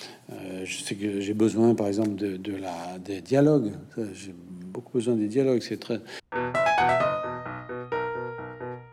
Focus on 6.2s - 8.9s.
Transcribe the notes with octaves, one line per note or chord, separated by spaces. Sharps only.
E2 B2
F#1 E5
G#5
E2 B2 F#5
E5
F#1 D#5
E2 B2
B1
B2
B1 A#4
B2
B1
B2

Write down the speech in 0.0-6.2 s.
je sais que j'ai besoin, par exemple, de, la, des dialogues. J'ai beaucoup besoin des dialogues, c'est très,